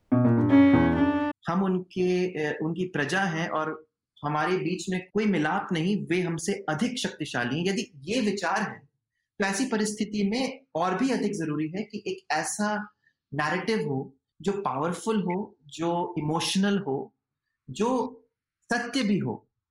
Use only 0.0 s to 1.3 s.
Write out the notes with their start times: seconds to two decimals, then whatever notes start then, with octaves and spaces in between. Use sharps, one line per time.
0.12 B2
0.25 A#2
0.37 G2
0.50 F#2 C#4
0.73 E2
0.96 F#2 D4